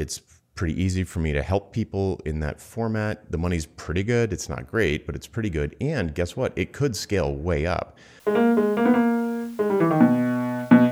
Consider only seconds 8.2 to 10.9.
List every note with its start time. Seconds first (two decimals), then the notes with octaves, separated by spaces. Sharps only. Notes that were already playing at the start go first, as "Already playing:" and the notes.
8.27 G#3
8.35 A#3
8.57 G#3
8.77 A#3
8.85 B3
8.94 A#3
9.59 G#3
9.70 G3
9.80 E3
9.91 D#3
10.00 B2
10.71 B2